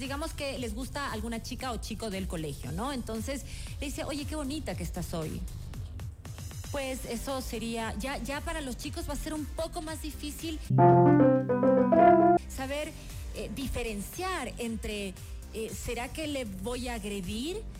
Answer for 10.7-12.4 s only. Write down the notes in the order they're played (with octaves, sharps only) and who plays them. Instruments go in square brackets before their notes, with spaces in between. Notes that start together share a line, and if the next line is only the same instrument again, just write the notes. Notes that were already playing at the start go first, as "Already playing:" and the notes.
Already playing: [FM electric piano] C3 G3
[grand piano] F3
F3
D4
C4
B3
C4
B3
E4
F4
E4
F4